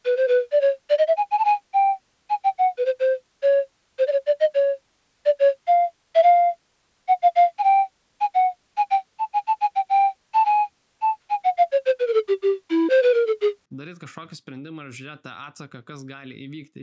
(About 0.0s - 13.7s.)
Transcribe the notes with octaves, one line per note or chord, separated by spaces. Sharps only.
B4
C5
B4
D5
C#5
D5
D#5
E5
G#5
G#5
A5
G#5
G5
G#5
G5
F#5
B4
C5
C5
C#5
C5
D5
C#5
D5
D#5
C#5
D5
C#5
F5
E5
F5
F#5
F5
F5
G#5
G5
G#5
F#5
G#5
G5
A5
G#5
A5
G#5
G5
G5
A5
G#5
A5
G#5
F#5
F5
C#5
C5
B4
A#4
A4
G4
G4
E4
C5
B4
A#4
A4
G#4